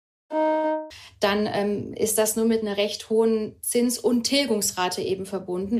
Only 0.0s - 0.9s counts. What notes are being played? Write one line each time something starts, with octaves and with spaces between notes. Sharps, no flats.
D#4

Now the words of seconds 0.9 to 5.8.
dann ähm, ist das nur mit einer recht hohen Zins- und Tilgungsrate eben verbunden.